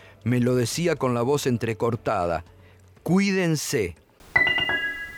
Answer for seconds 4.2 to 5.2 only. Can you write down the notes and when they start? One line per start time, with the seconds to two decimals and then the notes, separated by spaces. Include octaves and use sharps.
4.36 B6
4.47 F7
4.58 F7
4.69 G#6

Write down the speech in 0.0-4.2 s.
Me lo decía con la voz entrecortada. Cuídense.